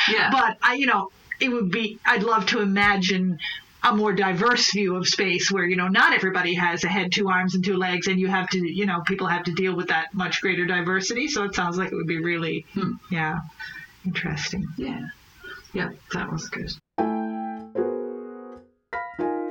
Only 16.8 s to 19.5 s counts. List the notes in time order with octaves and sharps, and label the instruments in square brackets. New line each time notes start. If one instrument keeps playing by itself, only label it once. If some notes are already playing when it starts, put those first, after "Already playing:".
[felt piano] A3 E4 G5 G#5
B3 F#4 G#4 A#4 C5
F5 B5 F6 A#6 B6
D#4 F4 A#4 G#5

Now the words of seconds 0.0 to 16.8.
Yeah. But I, you know, it would be. I'd love to imagine a more diverse view of space where you know not everybody has a head two arms and two legs and you have to you know people have to deal with that much greater diversity so it sounds like it would be really Hmm. yeah interesting Yeah. Yeah, that was good.